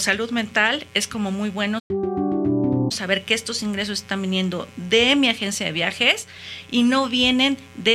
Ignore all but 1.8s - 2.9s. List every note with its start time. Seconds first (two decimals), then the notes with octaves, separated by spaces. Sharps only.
1.90 G3 G4
2.03 F#4
2.17 G3 D4
2.32 E4
2.45 B2 D4
2.64 C4
2.72 B2